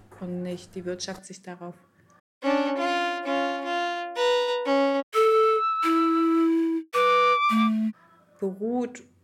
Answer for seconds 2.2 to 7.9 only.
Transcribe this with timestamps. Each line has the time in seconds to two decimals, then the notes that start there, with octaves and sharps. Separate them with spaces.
2.43 C#4 D4
2.78 F4
3.23 C#4 F4
3.65 F4
4.16 B4 A#5
4.66 C#4
5.14 A4 E6
5.84 E4
6.94 B4 D6
7.50 A3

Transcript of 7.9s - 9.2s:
beruht